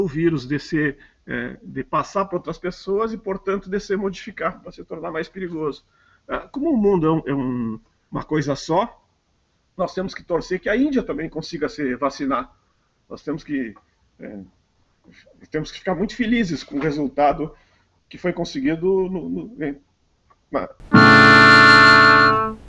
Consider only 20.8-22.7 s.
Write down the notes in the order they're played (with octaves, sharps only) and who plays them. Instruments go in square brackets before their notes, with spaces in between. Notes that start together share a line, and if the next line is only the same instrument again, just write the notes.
[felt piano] A2 C#3 [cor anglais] A3 [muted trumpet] D4 [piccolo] F6